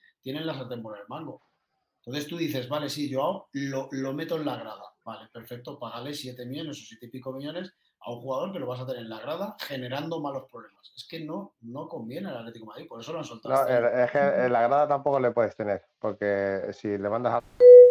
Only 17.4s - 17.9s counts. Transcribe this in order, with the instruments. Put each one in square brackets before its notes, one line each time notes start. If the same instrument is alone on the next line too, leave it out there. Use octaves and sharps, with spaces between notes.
[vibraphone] B4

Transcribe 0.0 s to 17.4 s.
tienen la sartén por el mango. Entonces tú dices, vale, sí, yo lo, lo meto en la grada. Vale, perfecto, págale 7 millones o 7 y pico millones a un jugador que lo vas a tener en la grada generando malos problemas. Es que no, no conviene al Atlético de Madrid, por eso lo han soltado. No, es que en la grada tampoco le puedes tener, porque si le mandas a